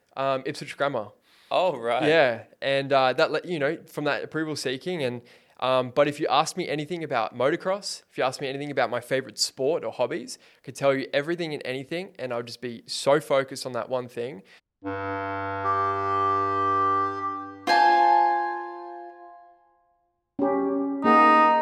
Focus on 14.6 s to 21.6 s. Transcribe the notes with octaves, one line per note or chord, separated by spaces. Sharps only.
G2
G4
F4 C5 G#5 A5
C#4 G4
A#3 D#4 G#4 F#5